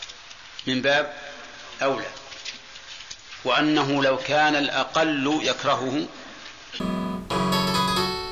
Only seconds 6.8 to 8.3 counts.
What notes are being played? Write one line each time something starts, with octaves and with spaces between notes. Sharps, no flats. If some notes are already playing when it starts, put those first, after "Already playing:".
Already playing: F#2 E3 G#3 B3
F#2 C#3 E3
A4 C#5
A4
G#4 B4
G#4
F#4 A4